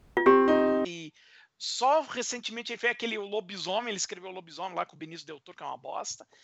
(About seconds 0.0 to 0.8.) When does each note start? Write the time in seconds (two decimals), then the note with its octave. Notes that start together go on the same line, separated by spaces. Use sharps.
0.17 F4
0.26 C4 G4
0.48 D#4